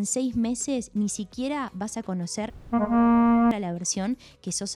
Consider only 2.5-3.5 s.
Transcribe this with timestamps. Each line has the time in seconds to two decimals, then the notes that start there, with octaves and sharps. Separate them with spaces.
2.73 A#3
2.79 G#3
2.86 A#3